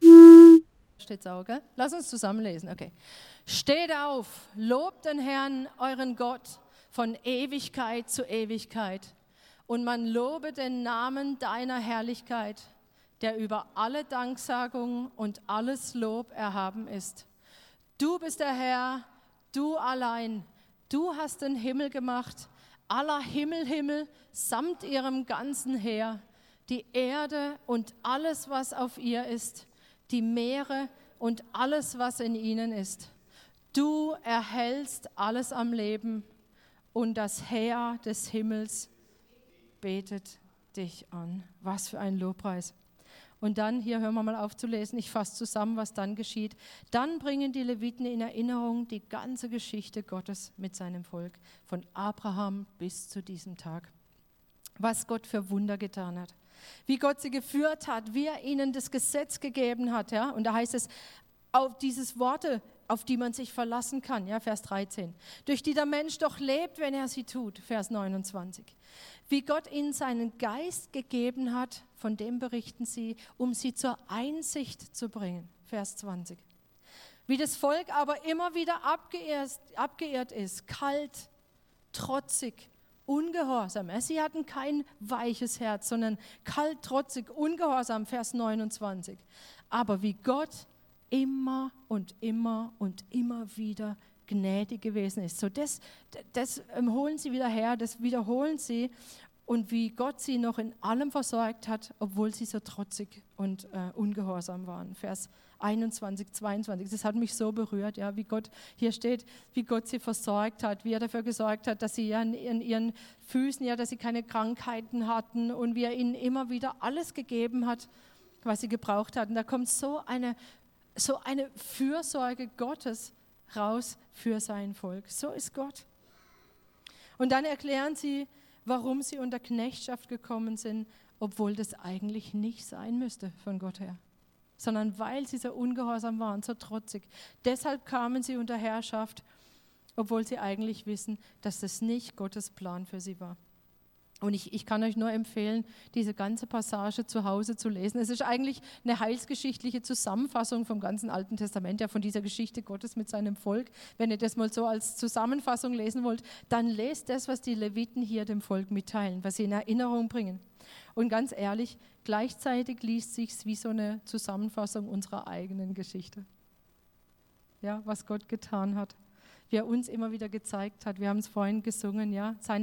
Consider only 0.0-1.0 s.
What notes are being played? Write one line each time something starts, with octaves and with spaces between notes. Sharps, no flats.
E4